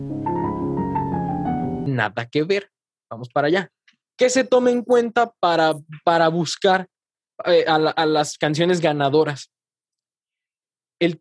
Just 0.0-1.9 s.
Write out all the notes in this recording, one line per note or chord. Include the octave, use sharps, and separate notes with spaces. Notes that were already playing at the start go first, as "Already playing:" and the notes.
Already playing: C#3
G#2
F3 A5
A#5
C#2 B5
C#3
F#2 A#5
C#3 A5
F2 G#5
D3 G5
E2 F#5
C3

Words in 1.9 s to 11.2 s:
nada que ver. Vamos para allá. ¿Qué se toma en cuenta para, para buscar eh, a, a las canciones ganadoras? El